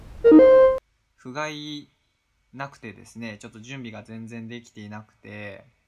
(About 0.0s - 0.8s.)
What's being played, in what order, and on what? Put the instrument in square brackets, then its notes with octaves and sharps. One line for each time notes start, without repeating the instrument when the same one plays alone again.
[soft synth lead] A#4
D#4
C5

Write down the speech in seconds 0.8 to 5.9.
不甲斐なくてですね、ちょっと準備が全然できていなくて、